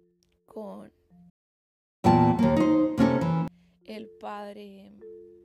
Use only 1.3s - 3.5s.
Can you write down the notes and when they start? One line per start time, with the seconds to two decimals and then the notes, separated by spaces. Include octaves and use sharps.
2.04 E2 A#2 B3 G5 A5
2.39 D#2 A#3
2.56 D#4 C5
2.98 C3 A#3 C#4 A4
3.21 E3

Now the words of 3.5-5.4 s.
el padre